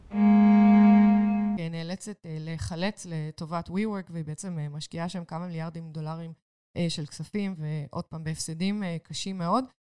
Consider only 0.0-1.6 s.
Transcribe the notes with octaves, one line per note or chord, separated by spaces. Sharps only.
G#3 A#3